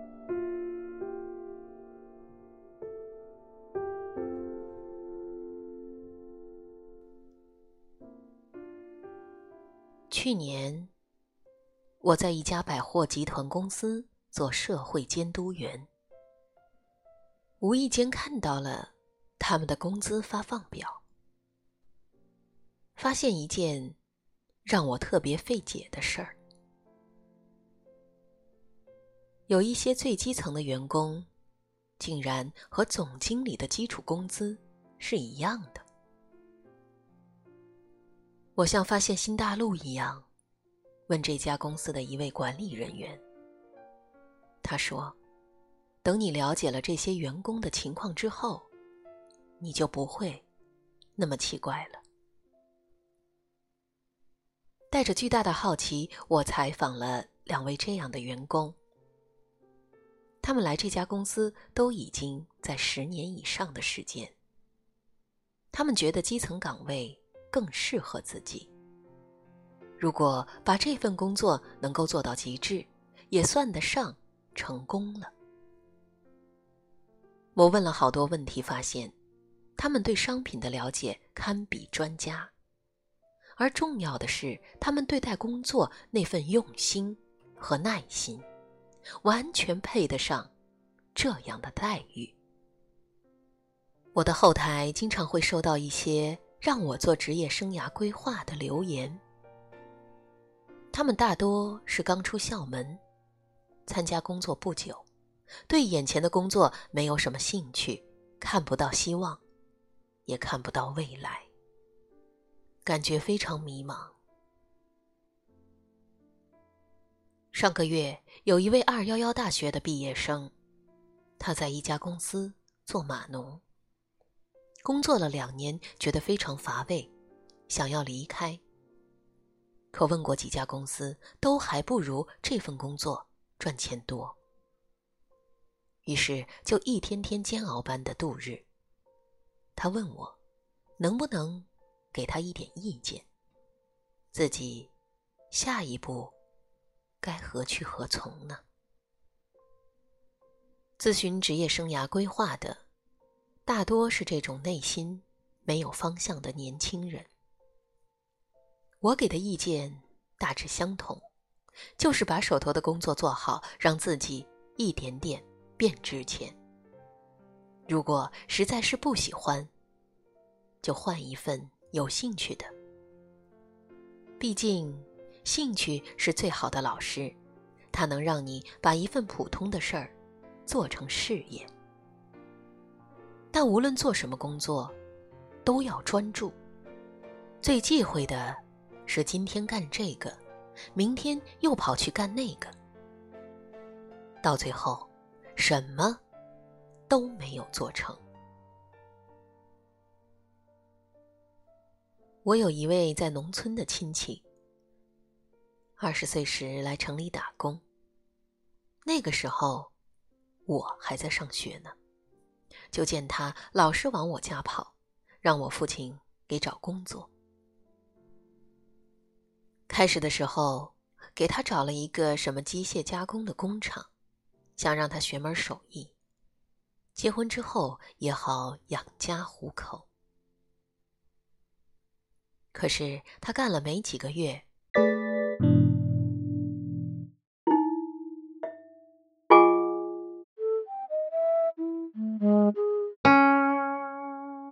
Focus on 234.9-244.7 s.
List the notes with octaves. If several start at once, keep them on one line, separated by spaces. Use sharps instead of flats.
A3 G#4 B4 D5 A6 B6
G#2 B2 E3 D4
D#4 E4
E5
F4 G#4 D#5 F#5 G#5 D6
A4
G5
D#5
E5
E4
A3
G#3
G#4
C#4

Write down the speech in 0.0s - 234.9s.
去年，我在一家百货集团公司做社会监督员，无意间看到了他们的工资发放表，发现一件让我特别费解的事儿：有一些最基层的员工，竟然和总经理的基础工资是一样的。我像发现新大陆一样，问这家公司的一位管理人员。他说：“等你了解了这些员工的情况之后，你就不会那么奇怪了。”带着巨大的好奇，我采访了两位这样的员工。他们来这家公司都已经在十年以上的时间。他们觉得基层岗位。更适合自己。如果把这份工作能够做到极致，也算得上成功了。我问了好多问题，发现他们对商品的了解堪比专家，而重要的是，他们对待工作那份用心和耐心，完全配得上这样的待遇。我的后台经常会收到一些。让我做职业生涯规划的留言，他们大多是刚出校门，参加工作不久，对眼前的工作没有什么兴趣，看不到希望，也看不到未来，感觉非常迷茫。上个月，有一位二幺幺大学的毕业生，他在一家公司做码农。工作了两年，觉得非常乏味，想要离开。可问过几家公司，都还不如这份工作赚钱多。于是就一天天煎熬般的度日。他问我，能不能给他一点意见？自己下一步该何去何从呢？咨询职业生涯规划的。大多是这种内心没有方向的年轻人。我给的意见大致相同，就是把手头的工作做好，让自己一点点变值钱。如果实在是不喜欢，就换一份有兴趣的。毕竟，兴趣是最好的老师，它能让你把一份普通的事儿做成事业。但无论做什么工作，都要专注。最忌讳的是今天干这个，明天又跑去干那个，到最后什么都没有做成。我有一位在农村的亲戚，二十岁时来城里打工，那个时候我还在上学呢。就见他老是往我家跑，让我父亲给找工作。开始的时候，给他找了一个什么机械加工的工厂，想让他学门手艺，结婚之后也好养家糊口。可是他干了没几个月，